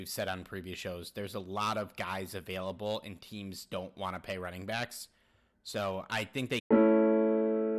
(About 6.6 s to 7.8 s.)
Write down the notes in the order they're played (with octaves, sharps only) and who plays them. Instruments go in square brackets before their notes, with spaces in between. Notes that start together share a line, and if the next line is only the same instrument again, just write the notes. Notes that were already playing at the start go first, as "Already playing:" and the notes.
[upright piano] A3 C#4 E4